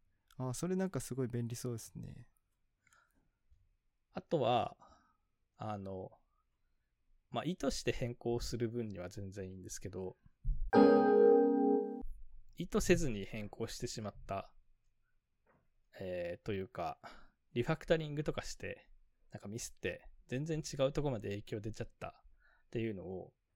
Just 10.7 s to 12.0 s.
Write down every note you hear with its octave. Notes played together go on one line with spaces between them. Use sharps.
G#3 B3 C#4 G#4 A#4 G5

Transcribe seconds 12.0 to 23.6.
意図せずに変更してしまった、えー、というか、リファクタリングとかして、なんかミスって全然違うところまで影響出ちゃったっていうのを、